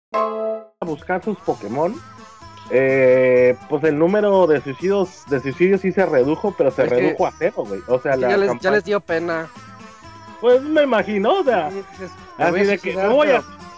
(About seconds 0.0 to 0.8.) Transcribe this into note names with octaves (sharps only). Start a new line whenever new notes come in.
A3 G#4 C5 E5 C#6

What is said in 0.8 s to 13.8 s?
buscar sus Pokémon, eh, pues el número de suicidios de suicidios sí se redujo, pero se redujo a cero, güey. O sea, ya, les, dio pena. Pues me imagino, o sea, así de que voy a...